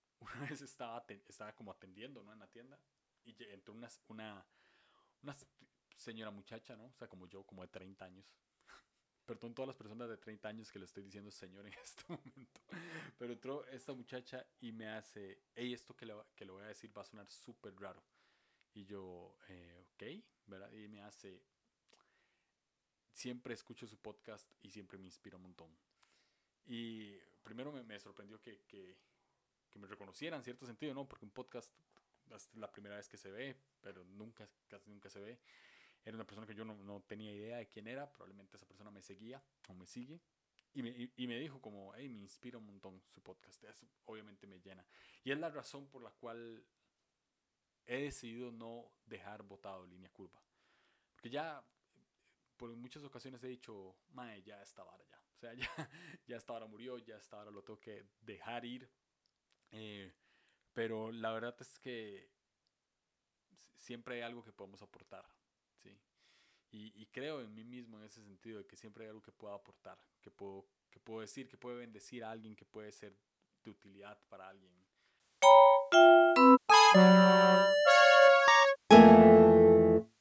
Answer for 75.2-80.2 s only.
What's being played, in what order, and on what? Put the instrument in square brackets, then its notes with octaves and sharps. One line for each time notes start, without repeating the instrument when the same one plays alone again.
[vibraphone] C#5 G5 A#5 B5
F4 E5 G5
C4 B4 B5 E6
[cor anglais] A4 [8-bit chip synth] G#5 B5 [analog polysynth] D#6 G#6 C7
[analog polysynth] F#3 [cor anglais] G3 [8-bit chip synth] D5
[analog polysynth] C#5 [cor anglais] F5
[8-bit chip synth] A#5 D6 A#6
[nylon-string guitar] F2 E3 A3 A#3 A4 G#5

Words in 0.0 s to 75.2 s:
una vez estaba, estaba como atendiendo, ¿no? En la tienda y entró una, una, una señora muchacha, ¿no? O sea, como yo, como de 30 años. Perdón todas las personas de 30 años que le estoy diciendo señor en este momento. Pero entró esta muchacha y me hace, hey, esto que le, que le voy a decir va a sonar súper raro. Y yo, eh, ok, ¿verdad? Y me hace, siempre escucho su podcast y siempre me inspira un montón. Y primero me, me sorprendió que, que, que, me reconociera en cierto sentido, ¿no? Porque un podcast es la primera vez que se ve, pero nunca, casi nunca se ve. Era una persona que yo no, no tenía idea de quién era, probablemente esa persona me seguía o me sigue. Y me, y me, dijo como, hey, me inspira un montón su podcast. Eso obviamente me llena. Y es la razón por la cual he decidido no dejar votado línea curva. Porque ya por muchas ocasiones he dicho, mae, ya esta vara ya. O sea, ya, ya esta vara murió, ya esta vara lo tengo que dejar ir. Eh, pero la verdad es que siempre hay algo que podemos aportar, ¿sí? Y, creo en mí mismo en ese sentido, de que siempre hay algo que puedo aportar, que puedo, que puedo decir, que puede bendecir a alguien, que puede ser de utilidad para alguien.